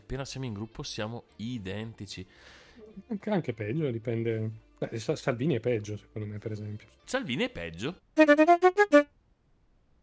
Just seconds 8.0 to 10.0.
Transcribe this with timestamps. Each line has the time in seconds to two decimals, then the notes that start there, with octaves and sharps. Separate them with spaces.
8.17 D#4
8.27 D4
8.37 D#4
8.47 F4
8.62 F#4
8.77 G#4
8.92 D4